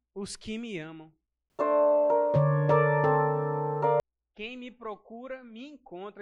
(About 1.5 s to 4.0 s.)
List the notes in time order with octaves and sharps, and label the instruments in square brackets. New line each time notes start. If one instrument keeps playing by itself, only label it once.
[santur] A3 D4 C5
A#4
[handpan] D3 C#5 D5
[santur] A4 A#4 A5 [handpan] D5
[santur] C4 [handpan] A4
[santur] A#4 D5 F5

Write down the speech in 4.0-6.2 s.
Quem me procura, me encontra.